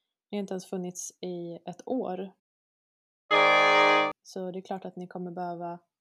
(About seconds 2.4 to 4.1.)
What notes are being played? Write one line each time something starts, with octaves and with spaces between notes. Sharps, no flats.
G#2 D#3 D#4 G#4 D5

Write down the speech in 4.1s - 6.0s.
Så det är klart att ni kommer behöva